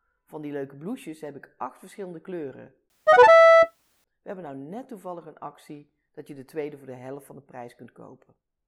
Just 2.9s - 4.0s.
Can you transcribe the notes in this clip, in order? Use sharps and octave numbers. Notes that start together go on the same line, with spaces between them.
D#5
F#5
B4
A5
E5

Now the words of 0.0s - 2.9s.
van die leuke blouses heb ik acht verschillende kleuren.